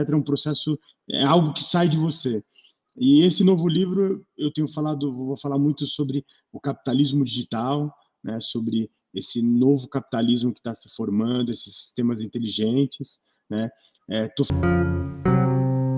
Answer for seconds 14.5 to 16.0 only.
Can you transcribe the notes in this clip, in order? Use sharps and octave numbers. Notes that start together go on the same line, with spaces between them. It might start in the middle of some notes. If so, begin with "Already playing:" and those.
Already playing: F2 C#3
F3
C3 F#3